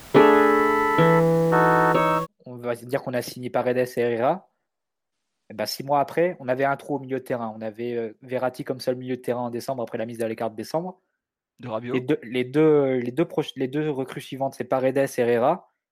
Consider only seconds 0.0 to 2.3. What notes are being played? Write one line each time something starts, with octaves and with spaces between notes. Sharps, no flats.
A3 D4 G#4 A4 B5
E3
D#4 F#4 A4
D#4 C#5 E6